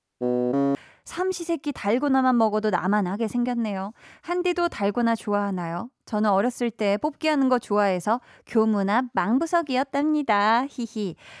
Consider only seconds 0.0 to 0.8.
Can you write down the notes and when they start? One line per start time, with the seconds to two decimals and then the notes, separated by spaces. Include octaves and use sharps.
0.21 B2
0.53 C#3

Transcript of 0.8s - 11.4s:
삼시세끼 달고나만 먹어도 나만 하게 생겼네요. 한디도 달고나 좋아하나요? 저는 어렸을 때 뽑기 하는 거 좋아해서 교문 앞 망부석이었답니다. 히히.